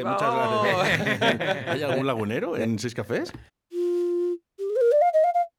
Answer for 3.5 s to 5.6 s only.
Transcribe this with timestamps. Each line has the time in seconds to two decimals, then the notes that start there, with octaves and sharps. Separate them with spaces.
3.72 F4
4.59 G4
4.69 G#4
4.76 C5
4.81 A#4
4.91 D5
5.01 F5
5.13 D#5
5.24 F5
5.34 F5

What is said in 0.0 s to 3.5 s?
muchas ¡Vamos! gracias. ¿Hay algún lagunero en Seis Cafés?